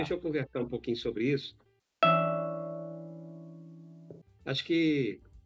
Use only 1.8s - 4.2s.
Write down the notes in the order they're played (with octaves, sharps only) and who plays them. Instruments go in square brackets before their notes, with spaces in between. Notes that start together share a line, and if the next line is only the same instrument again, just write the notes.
[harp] E3 C#4 D4 [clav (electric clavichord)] E5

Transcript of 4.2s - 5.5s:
Acho que